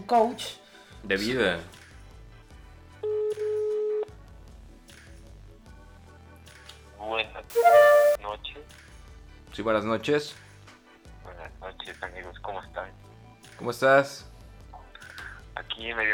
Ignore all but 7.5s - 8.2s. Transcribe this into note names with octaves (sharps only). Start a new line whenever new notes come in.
A#4
F5
D5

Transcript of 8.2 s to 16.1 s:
noches, Sí, buenas noches. buenas noches amigos, ¿cómo están? ¿Cómo estás? Aquí medio